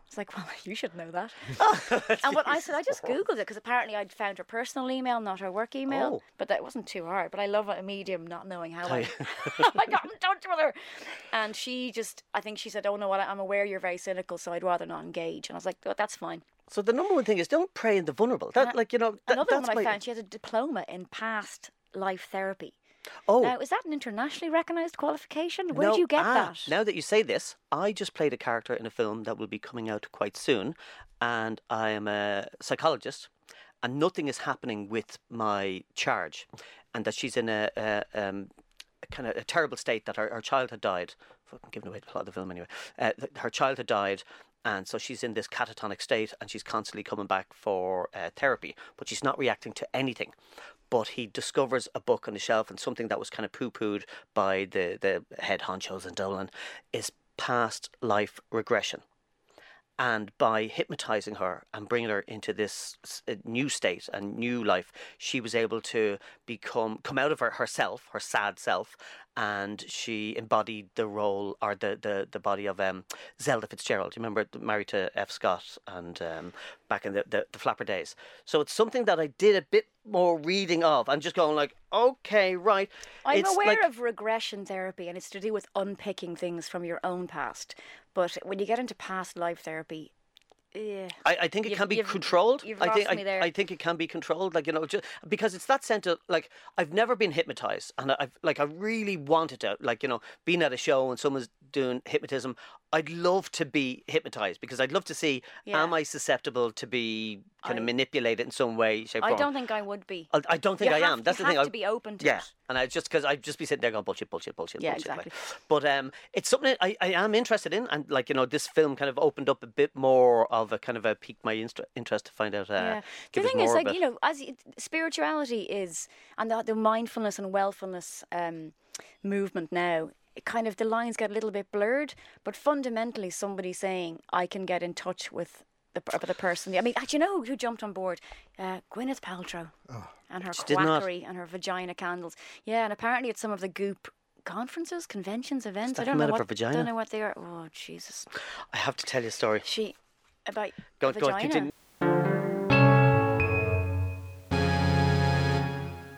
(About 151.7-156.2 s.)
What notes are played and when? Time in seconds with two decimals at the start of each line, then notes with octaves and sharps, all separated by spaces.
152.01 D3 F3
152.25 G3
152.70 C3 C#4 A4 C#5 E7
153.14 A2
153.40 F#2 D#7
154.51 F2 C#3 G#5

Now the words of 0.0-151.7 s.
It's like, well, you should know that. and what I said, I just googled it because apparently I'd found her personal email, not her work email. Oh. But that wasn't too hard. But I love a medium not knowing how I, I got in touch with her. And she just, I think she said, "Oh no, well, I'm aware you're very cynical, so I'd rather not engage." And I was like, "Oh, that's fine." So the number one thing is don't prey on the vulnerable. That like you know that, Another one I found, she has a diploma in past life therapy. Oh. Now, is that an internationally recognised qualification? Where No, did you get ah, that? Now that you say this, I just played a character in a film that will be coming out quite soon, and I am a psychologist, and nothing is happening with my charge, and that she's in a, a um, kind of a terrible state that her, her child had died. Fucking giving away the plot of the film anyway. Uh, her child had died. And so she's in this catatonic state and she's constantly coming back for uh, therapy, but she's not reacting to anything. But he discovers a book on the shelf and something that was kind of poo pooed by the, the head honchos in Dublin is past life regression and by hypnotizing her and bringing her into this uh, new state and new life she was able to become come out of her herself her sad self and she embodied the role or the the, the body of um, Zelda Fitzgerald. You remember married to F. Scott and um, back in the, the the flapper days. So it's something that I did a bit more reading of and just going like okay right. I'm It's aware like- of regression therapy, and it's to do with unpicking things from your own past. But when you get into past life therapy, eh, I, I think it You've- can be you've- controlled. you've I think lost me I, there. I think it can be controlled. Like you know, just, because it's that sense of like I've never been hypnotized, and I- I've like I really wanted to. Like you know, being at a show and someone's doing hypnotism, I'd love to be hypnotized because I'd love to see Yeah. am I susceptible to be kind I- of manipulated in some way, shape, I form. don't think I would be. I, I don't think You I have- am. That's you the thing. have I- to be open to yeah. it. and I just because I'd just be sitting there going bullshit, bullshit, bullshit, Yeah, bullshit. like. exactly. But um, it's something I, I am interested in, and like you know, this film kind of opened up a bit more of a kind of a piqued my inst- interest to find out. Uh, Yeah. The thing is, like you know, as spirituality is, and the, the mindfulness and wellfulness um, movement now, it kind of the lines get a little bit blurred. But fundamentally, somebody saying, "I can get in touch with." The, p- the person, I mean, do you know who jumped on board? Uh, Gwyneth Paltrow and her did quackery and her vagina candles. Yeah, and apparently at some of the Goop conferences, conventions, events. that I don't know what. her vagina? Don't know what they are. Oh Jesus! I have to tell you a story. She about Go, the go on, vagina. continue.